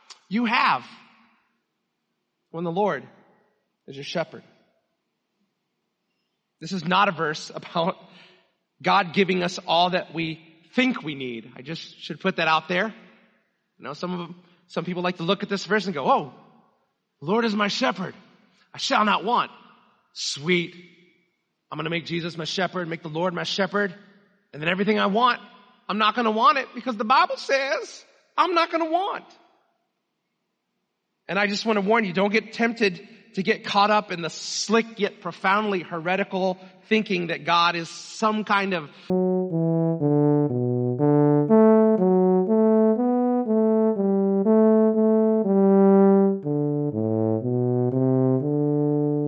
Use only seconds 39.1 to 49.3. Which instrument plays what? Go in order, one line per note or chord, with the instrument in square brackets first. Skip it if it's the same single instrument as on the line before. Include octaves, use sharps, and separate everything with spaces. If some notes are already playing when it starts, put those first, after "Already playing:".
Already playing: [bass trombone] F#3
E3
D3
B2
D3
A3
F#3
A3
B3
A3
G3
A3
A3
G3
D3
A2
B2
C3
D3